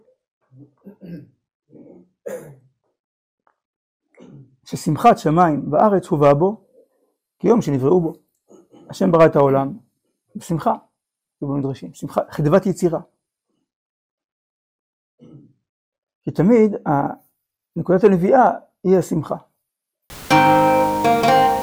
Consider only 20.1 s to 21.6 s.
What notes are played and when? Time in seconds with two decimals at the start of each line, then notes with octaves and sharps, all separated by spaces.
20.30 G#2 D#3 C4
21.04 A#3
21.23 A#3
21.28 C4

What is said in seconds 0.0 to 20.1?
ששמחת שמיים וארץ הובאה בו כיום שנבראו בו. השם ברא את העולם בשמחה, ובמדרשים, שמחה, חדוות יצירה. כי תמיד נקודת הנביאה היא השמחה.